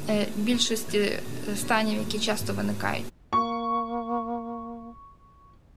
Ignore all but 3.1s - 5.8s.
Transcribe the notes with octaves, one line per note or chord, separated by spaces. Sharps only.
A#3 C#6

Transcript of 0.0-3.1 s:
більшості е, станів, які часто виникають,